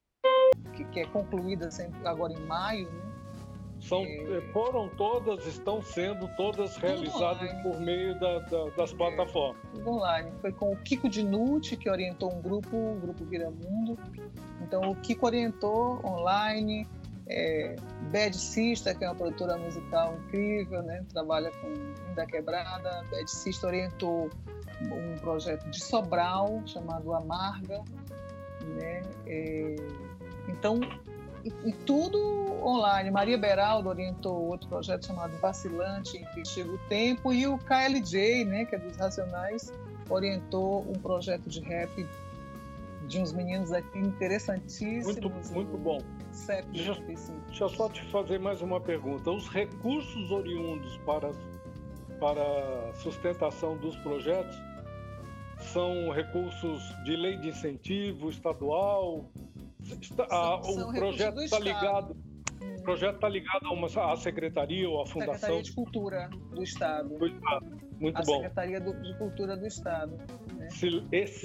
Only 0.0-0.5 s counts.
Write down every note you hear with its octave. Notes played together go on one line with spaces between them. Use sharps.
C5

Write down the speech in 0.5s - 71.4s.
que, que é concluída sempre agora em maio, né? São, é... Foram todas, estão sendo todas realizadas por meio da, da, das é, plataformas. Tudo online. Foi com o Kiko Dinucci, que orientou um grupo, o grupo Vira Mundo. Então, o Kiko orientou online. É, Bad Sister, que é uma produtora musical incrível, né? trabalha com da Quebrada. Bad Sister orientou um projeto de Sobral chamado Amarga. Né? É, então, e, e, tudo online. Maria Beraldo orientou outro projeto chamado Vacilante, em que chega o tempo, e o KLJ, né, que é dos Racionais, orientou um projeto de rap de uns meninos aqui interessantíssimos. Muito, muito bom. deixa, deixa eu só te fazer mais uma pergunta. Os recursos oriundos para, para sustentação dos projetos são recursos de lei de incentivo estadual, Está, a, o projeto está ligado. O projeto está ligado a uma à secretaria ou à fundação. Secretaria de Cultura do Estado. Do Estado. Muito a bom. Secretaria do, de Cultura do Estado. Né? Excelente.